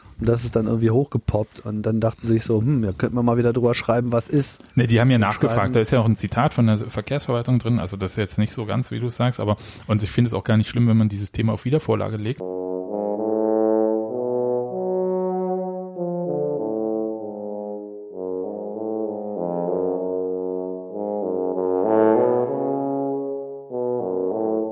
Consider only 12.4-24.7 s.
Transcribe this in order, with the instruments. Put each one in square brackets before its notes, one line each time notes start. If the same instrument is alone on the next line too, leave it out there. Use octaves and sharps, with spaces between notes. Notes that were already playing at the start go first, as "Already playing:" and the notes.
Already playing: [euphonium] F#2
G#2
A2
B2
F#3
F3
D3
A2
G#2
F#2
G#2
A2
G#2
F2
F#2
F#2
G#2
F#2
F#2
A2
B2
C#3
B2
F#2
A2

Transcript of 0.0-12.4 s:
Und das ist dann irgendwie hochgepoppt. Und dann dachten sie sich so, hm, ja, könnten wir mal wieder drüber schreiben, was ist. Ne, die haben ja schreiben- nachgefragt. Da ist ja auch ein Zitat von der Verkehrsverwaltung drin. Also das ist jetzt nicht so ganz, wie du es sagst, aber und ich finde es auch gar nicht schlimm, wenn man dieses Thema auf Wiedervorlage legt.